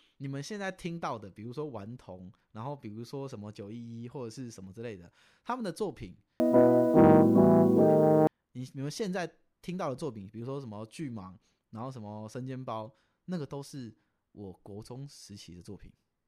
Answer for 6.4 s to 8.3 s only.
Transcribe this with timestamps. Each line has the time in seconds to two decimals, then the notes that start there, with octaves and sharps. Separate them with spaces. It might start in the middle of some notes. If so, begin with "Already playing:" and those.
Already playing: B3 E4 B4 D#5
6.53 B2 B3 E4 B4 D#5
6.94 A2 D#3 G3 B3 F#4
7.35 A2 E3 G3 B3 F#4
7.76 D#3 A3 D#4 G4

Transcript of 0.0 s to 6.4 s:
你们现在听到的，比如说顽童，然后比如说什么九一一或者是什么之类的，他们的作品，